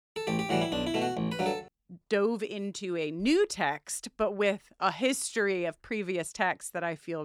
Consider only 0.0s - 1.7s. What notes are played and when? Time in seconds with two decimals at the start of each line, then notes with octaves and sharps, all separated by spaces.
0.16 A4
0.27 A1 G4
0.39 G4
0.49 A2 E3 G3 F#4
0.61 E4
0.72 B1 D4
0.87 E4
0.94 B2 A3
1.02 F#4
1.17 A1
1.32 B4
1.39 G2 F#3
1.46 A4